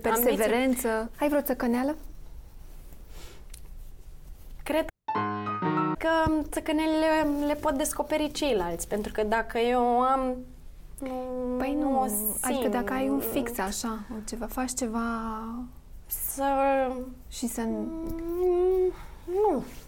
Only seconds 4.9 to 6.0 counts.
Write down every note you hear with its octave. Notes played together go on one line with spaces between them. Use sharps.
A5
G#2 C6
D#6
D#3 F#3
E6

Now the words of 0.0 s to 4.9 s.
Ambiție. perseverență. Ai vreo țăcăneală? Cred